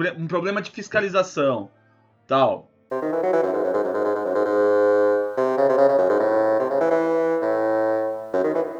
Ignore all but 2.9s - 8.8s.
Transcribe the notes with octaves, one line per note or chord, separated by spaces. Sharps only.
C3
D#3
E3
F#3
E3
F#2
G#2
F#2
G#2
F#2
G#2
G#2
G#2
F#2
G#2
G#2
C3
C#3
C3
C#3
C#3
F#2
G#2
A2
C3
C#3
E3
E3
A2
F#2
D#3
E3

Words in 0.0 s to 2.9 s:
um problema de fiscalização. Tal.